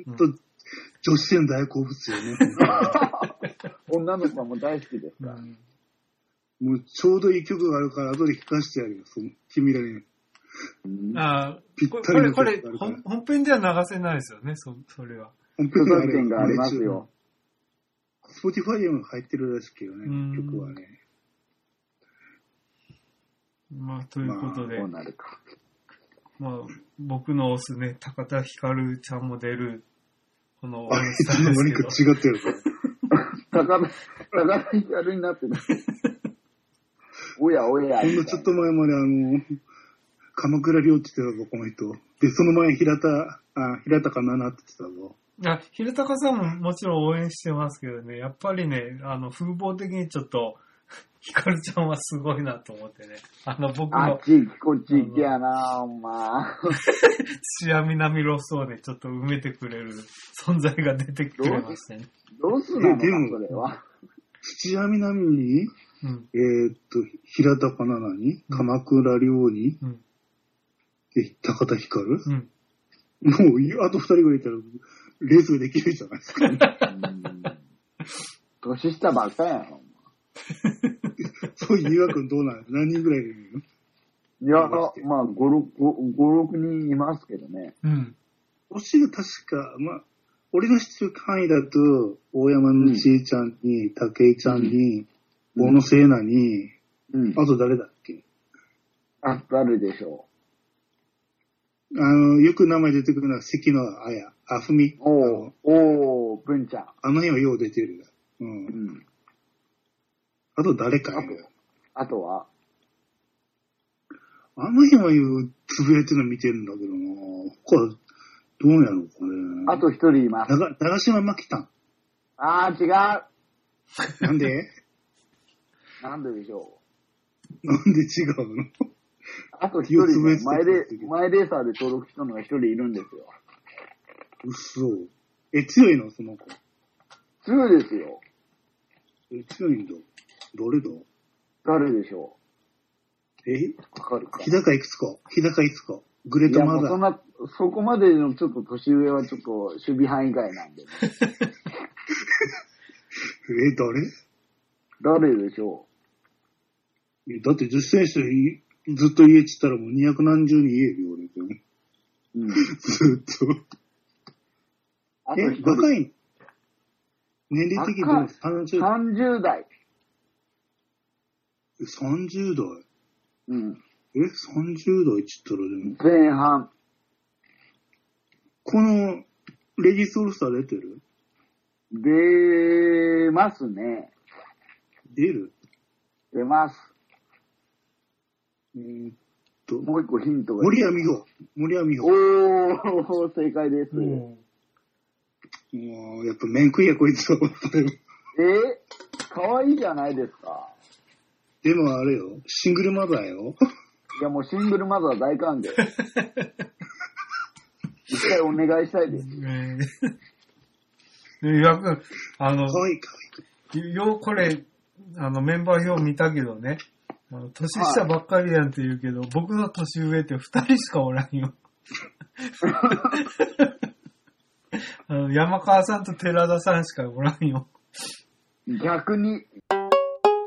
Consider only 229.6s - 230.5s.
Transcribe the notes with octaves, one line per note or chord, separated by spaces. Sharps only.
G3
C#5
G#4